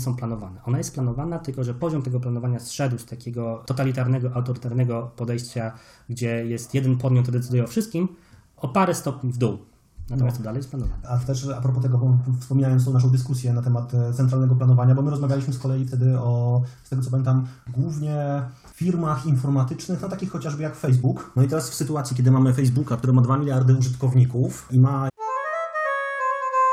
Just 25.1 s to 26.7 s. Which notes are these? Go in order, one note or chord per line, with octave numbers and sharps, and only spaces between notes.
A4
C5
C#5
D#5
E5
D#5
C#5
C5
C#5
C5
C5